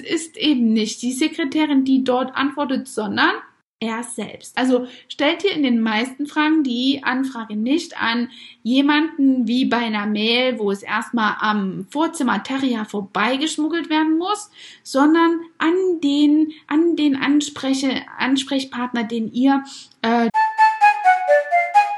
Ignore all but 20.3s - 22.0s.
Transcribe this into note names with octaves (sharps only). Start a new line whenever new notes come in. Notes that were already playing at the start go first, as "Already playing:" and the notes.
A5
A5
G#5
F#5
D5
F5
G#5